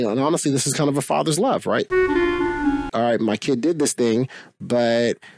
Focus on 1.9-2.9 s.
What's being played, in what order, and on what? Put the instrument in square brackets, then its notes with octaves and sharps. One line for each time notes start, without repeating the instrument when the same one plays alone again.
[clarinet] F#4
D4
F4
D4
C#4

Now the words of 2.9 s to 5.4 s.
All right, my kid did this thing, but